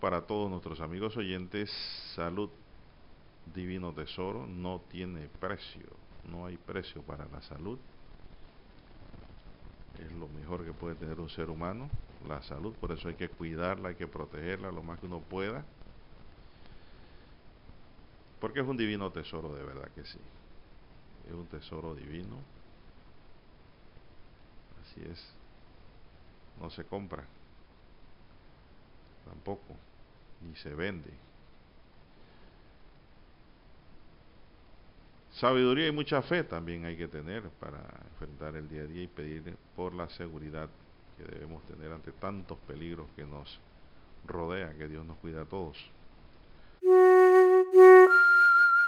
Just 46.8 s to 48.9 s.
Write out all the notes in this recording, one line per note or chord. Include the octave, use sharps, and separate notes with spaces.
F#4
F#4
F6